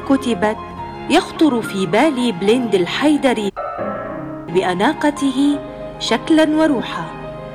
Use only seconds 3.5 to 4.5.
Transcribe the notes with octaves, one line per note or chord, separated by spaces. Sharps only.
D5 D#5 F5 F#5 D#6 E6
A#1 G#3 C4 C#5 D5
C#3 D#4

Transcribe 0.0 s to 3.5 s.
كتبت يخطر في بالي بليند الحيدري